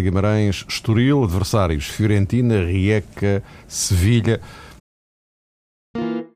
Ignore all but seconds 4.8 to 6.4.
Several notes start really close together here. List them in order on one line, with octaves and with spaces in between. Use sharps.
A#3 F4 E3